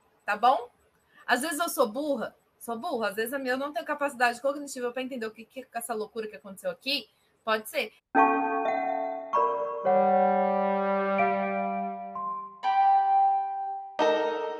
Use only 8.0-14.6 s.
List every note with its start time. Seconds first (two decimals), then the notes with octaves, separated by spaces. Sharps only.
8.15 C#4 D#4 A4 F5 A5 C#6
8.65 E5 F#5
9.33 A#4 D5 B5 C#6
9.85 G3 C#5 F#5
11.18 F5 D7
12.15 C6
12.63 G4 G5 A5 B5
13.99 D#4 A4 A#4